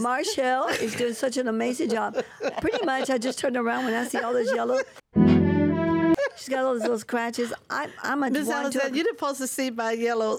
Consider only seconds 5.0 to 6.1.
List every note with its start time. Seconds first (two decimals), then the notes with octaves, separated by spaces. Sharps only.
5.16 F#2 E3 G#3 B3
5.44 D4
5.74 E4